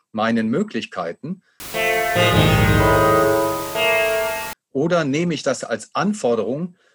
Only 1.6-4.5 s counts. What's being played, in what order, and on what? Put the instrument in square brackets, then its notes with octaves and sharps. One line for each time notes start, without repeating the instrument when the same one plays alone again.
[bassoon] F3 [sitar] A3
[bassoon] C2 [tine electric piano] A2 [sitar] F3 G#3
[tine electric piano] A#1 D#2 G#2 [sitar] D#3 G#3
[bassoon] A2 [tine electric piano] B5
[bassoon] A3 [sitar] A#3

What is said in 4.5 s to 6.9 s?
Oder nehme ich das als Anforderung,